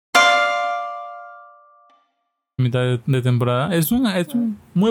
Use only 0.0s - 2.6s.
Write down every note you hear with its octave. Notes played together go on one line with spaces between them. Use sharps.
D5 F5 C6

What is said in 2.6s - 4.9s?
mitad de, de temporada. Es un, es un muy